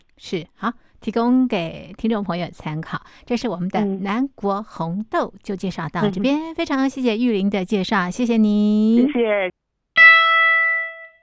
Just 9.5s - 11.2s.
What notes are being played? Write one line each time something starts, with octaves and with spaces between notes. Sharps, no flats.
E5